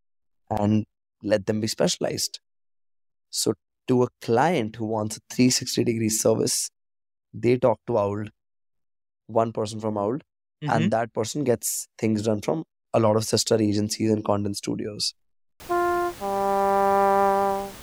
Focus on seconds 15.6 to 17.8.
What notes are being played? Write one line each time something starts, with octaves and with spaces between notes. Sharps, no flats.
F4
G3